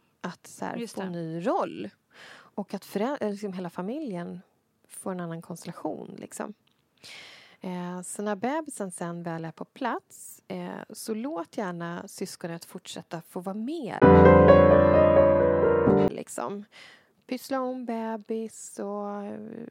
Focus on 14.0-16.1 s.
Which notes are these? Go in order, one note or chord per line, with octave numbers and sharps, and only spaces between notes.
F2 D3 G3 B4
C5
C#5
D5
D#5
C#5
B4
A#4
D3 G3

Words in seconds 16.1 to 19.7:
Liksom. Pyssla om bebis och eh,